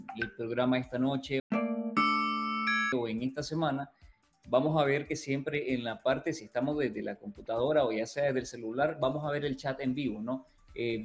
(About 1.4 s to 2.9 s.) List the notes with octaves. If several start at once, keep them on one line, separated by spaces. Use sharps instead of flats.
A3 A#3 D5
A3 D4 D6 E6 C#7
G#6 D7